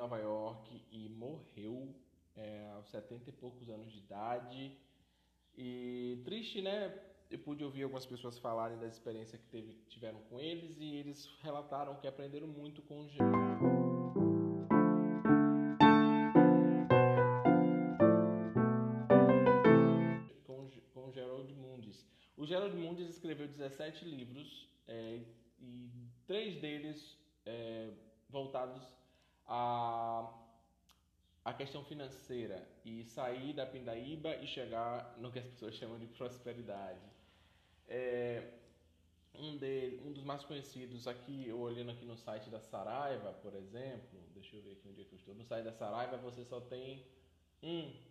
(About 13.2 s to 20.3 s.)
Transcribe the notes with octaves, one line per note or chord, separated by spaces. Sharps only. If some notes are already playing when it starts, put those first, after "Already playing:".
Already playing: A2 G3 B3
C6
C3 F3 B3
A2 E3 G3
D3 F3 A3 B5
D3 A3
D3 A3 A5
D3 F3 B3
B2 B3 C5
B4
D3 F3 B3 F5
A2 F3 A3 D5
B2 A3
C3 G3 B3 D5
C5
B4
C3 E3 A3 A4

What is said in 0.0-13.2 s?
Nova York e morreu é, aos 70 e poucos anos de idade. E triste, né? eu pude ouvir algumas pessoas falarem da experiência que teve, tiveram com eles e eles relataram que aprenderam muito com,